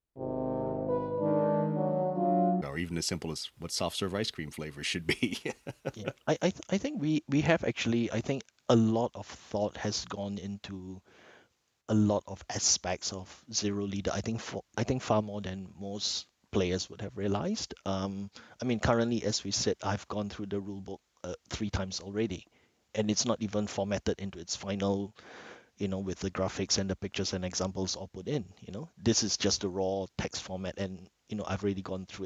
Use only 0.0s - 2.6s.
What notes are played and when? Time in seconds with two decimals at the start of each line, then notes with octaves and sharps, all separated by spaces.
0.17 G#1 C3
0.89 B4
1.20 D#3 G#3 D4
1.77 F#3
2.16 F#3 D4 F4